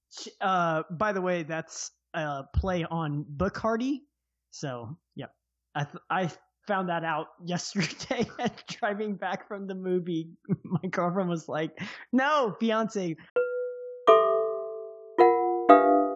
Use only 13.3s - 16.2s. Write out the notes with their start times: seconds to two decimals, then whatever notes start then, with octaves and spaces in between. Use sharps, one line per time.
13.36 B4
14.07 G4 A4 E5 C6 D6
15.18 F4 A#4 F#5
15.69 D4 G4 B4 E5 F5 D#6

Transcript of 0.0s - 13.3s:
Uh, by the way, that's a play on Bacardi. So, yeah. I, th- I found that out yesterday driving back from the movie. My girlfriend was like, no, fiance